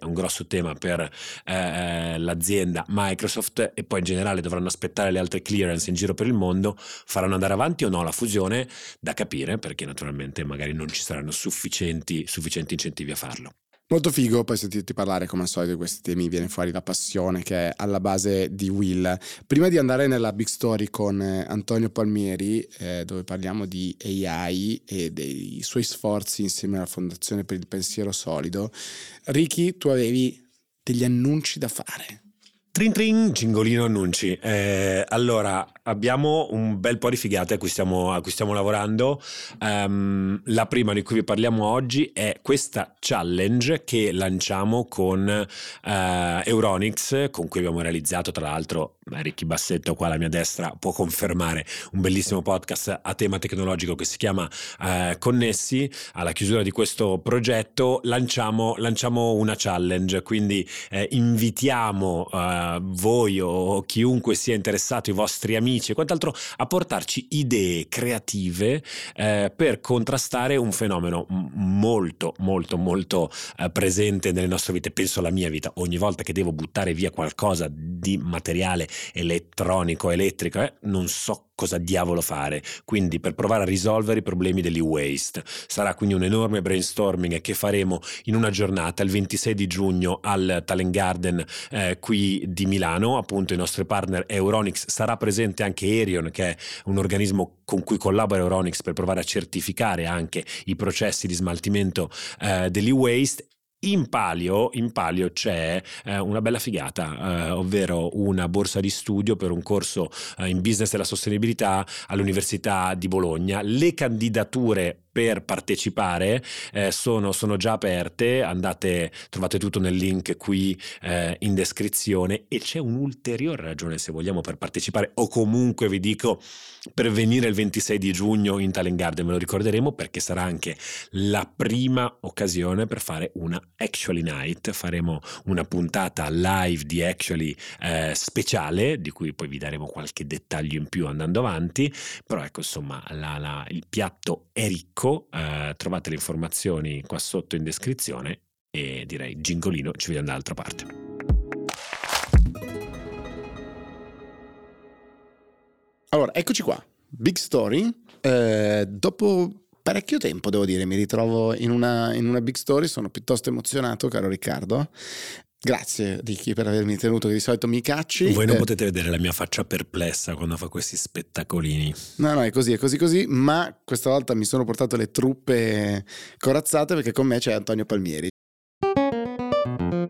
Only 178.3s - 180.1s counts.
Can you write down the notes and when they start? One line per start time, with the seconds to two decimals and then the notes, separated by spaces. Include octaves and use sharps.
178.83 G4
178.97 C#4
179.12 A#3
179.25 B3
179.39 B3
179.52 D5
179.65 B2
179.79 F2
179.92 F3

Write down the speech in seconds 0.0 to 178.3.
è un grosso tema per eh, l'azienda Microsoft e poi in generale dovranno aspettare le altre clearance in giro per il mondo, faranno andare avanti o no la fusione, da capire perché naturalmente magari non ci saranno sufficienti, sufficienti incentivi a farlo. Molto figo poi sentirti parlare come al solito di questi temi, viene fuori la passione che è alla base di Will. Prima di andare nella big story con eh, Antonio Palmieri, eh, dove parliamo di AI e dei suoi sforzi insieme alla Fondazione per il Pensiero Solido, Ricky, tu avevi degli annunci da fare. Trin trin, cingolino annunci. Eh, allora, abbiamo un bel po' di figate a cui stiamo, a cui stiamo lavorando. Um, la prima di cui vi parliamo oggi è questa challenge che lanciamo con uh, Euronix, con cui abbiamo realizzato tra l'altro Ricchi Bassetto qua alla mia destra può confermare un bellissimo podcast a tema tecnologico che si chiama uh, Connessi. Alla chiusura di questo progetto lanciamo, lanciamo una challenge, quindi eh, invitiamo uh, voi o chiunque sia interessato, i vostri amici, amici e quant'altro a portarci idee creative eh, per contrastare un fenomeno molto molto molto eh, presente nelle nostre vite penso alla mia vita ogni volta che devo buttare via qualcosa di materiale elettronico, elettrico, eh, non so cosa diavolo fare, quindi per provare a risolvere i problemi dell'e-waste. Sarà quindi un enorme brainstorming che faremo in una giornata il 26 di giugno al Talent Garden eh, qui di Milano, appunto i nostri partner Euronix, sarà presente anche Erion che è un organismo con cui collabora Euronix per provare a certificare anche i processi di smaltimento eh, dell'e-waste in palio, in palio c'è eh, una bella figata, eh, ovvero una borsa di studio per un corso eh, in business della sostenibilità all'Università di Bologna. Le candidature per partecipare eh, sono, sono, già aperte, andate, trovate tutto nel link qui eh, in descrizione. E c'è un'ulteriore ragione se vogliamo per partecipare o comunque vi dico per venire il 26 di giugno in Talent Garden, ve lo ricorderemo perché sarà anche la prima occasione per fare una Actually Night, faremo una puntata live di Actually eh, speciale di cui poi vi daremo qualche dettaglio in più andando avanti, però ecco insomma la, la, il piatto è ricco Ecco, eh, trovate le informazioni qua sotto in descrizione e direi gingolino, ci vediamo dall'altra parte. Allora, eccoci qua. Big Story. Eh, dopo parecchio tempo, devo dire, mi ritrovo in una, in una big story, sono piuttosto emozionato, caro Riccardo. Grazie Ricky per avermi tenuto che di solito mi cacci. Voi non eh, potete vedere la mia faccia perplessa quando fa questi spettacolini. No, no, è così, è così, così, ma questa volta mi sono portato le truppe corazzate perché con me c'è Antonio Palmieri,